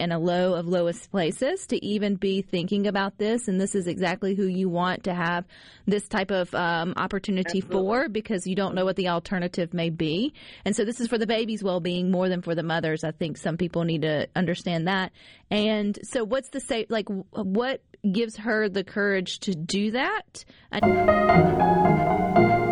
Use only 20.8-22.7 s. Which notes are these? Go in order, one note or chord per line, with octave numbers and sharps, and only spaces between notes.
G#2 F#3 F5
D#5
F5
F2 D#3 F#3 F#5
G#5
F#2 D#3 G#3 F5
F5
F#5
A#2 F3 G#3 F5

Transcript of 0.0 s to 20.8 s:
in a low of lowest places to even be thinking about this. And this is exactly who you want to have this type of um, opportunity Absolutely. for because you don't know what the alternative may be. And so this is for the baby's well being more than for the mother's. I think some people need to understand that. And so what's the say, like, what gives her the courage to do that, uh,